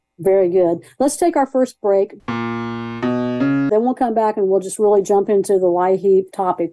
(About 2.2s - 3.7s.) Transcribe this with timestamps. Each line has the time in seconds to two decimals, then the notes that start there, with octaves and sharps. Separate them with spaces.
2.28 A#2
3.03 B2
3.40 C#3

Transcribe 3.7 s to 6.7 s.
Then we'll come back and we'll just really jump into the LIHEAP topic.